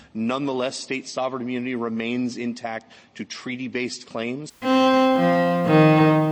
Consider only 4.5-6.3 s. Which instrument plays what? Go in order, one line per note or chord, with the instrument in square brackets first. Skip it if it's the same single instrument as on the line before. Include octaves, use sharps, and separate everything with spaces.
[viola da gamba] C4
F3
D#3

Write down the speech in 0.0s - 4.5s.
nonetheless state sovereign immunity remains intact to treaty-based claims.